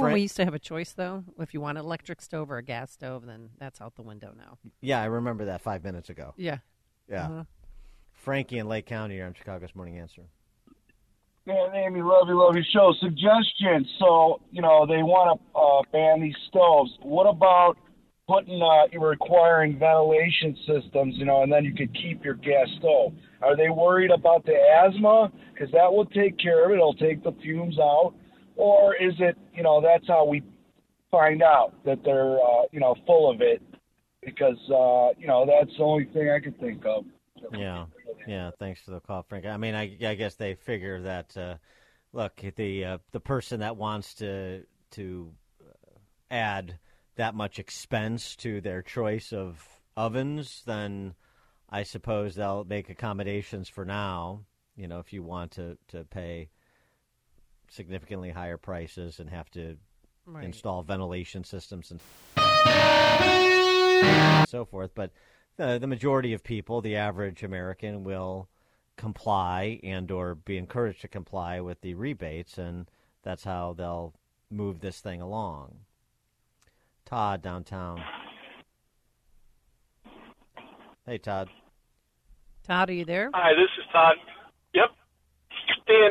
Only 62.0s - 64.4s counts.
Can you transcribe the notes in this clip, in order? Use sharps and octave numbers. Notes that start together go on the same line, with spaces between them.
D#5
D#4 D5
F#4
D#3 G3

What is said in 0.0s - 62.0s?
when we used to have a choice, though? If you want an electric stove or a gas stove, then that's out the window now. Yeah, I remember that five minutes ago. Yeah. Yeah. Uh-huh. Frankie in Lake County are on Chicago's Morning Answer. Man, Amy, love you, show. Suggestion. So, you know, they want to uh, ban these stoves. What about putting, uh, you requiring ventilation systems, you know, and then you could keep your gas stove? Are they worried about the asthma? Because that will take care of it. It'll take the fumes out. Or is it, you know, that's how we find out that they're, uh, you know, full of it? Because, uh, you know, that's the only thing I could think of. Yeah, yeah. Thanks for the call, Frank. I mean, I, I guess they figure that uh, look, the uh, the person that wants to to uh, add that much expense to their choice of ovens, then I suppose they'll make accommodations for now. You know, if you want to to pay significantly higher prices and have to Right. install ventilation systems and